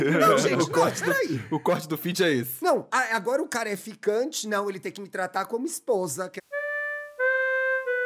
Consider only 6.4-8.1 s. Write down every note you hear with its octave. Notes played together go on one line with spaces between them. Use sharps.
D5
C5
B4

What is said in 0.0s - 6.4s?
Não, gente, o, corte do, o corte do feed é esse. Não, agora o cara é ficante, não, ele tem que me tratar como esposa, que